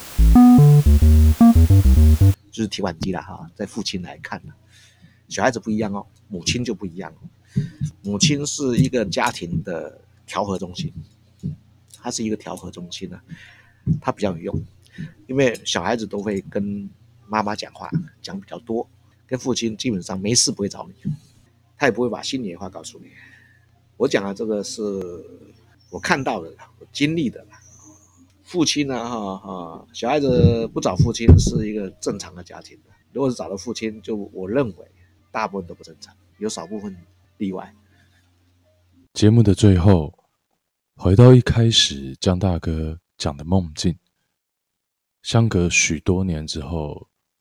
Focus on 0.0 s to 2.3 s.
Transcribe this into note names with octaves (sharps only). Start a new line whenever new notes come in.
A1
B3
D3
D2
D#2
A#3
E2
G2
C2
D#2
G2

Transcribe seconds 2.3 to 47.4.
就是提款机了哈，在父亲来看呢，小孩子不一样哦，母亲就不一样哦。母亲是一个家庭的调和中心。它是一个调和中心呢，它比较有用，因为小孩子都会跟妈妈讲话，讲比较多，跟父亲基本上没事不会找你，他也不会把心里的话告诉你。我讲的这个是我看到的，我经历的。父亲呢，哈哈，小孩子不找父亲是一个正常的家庭的，如果是找到父亲，就我认为大部分都不正常，有少部分例外。节目的最后。回到一开始江大哥讲的梦境，相隔许多年之后，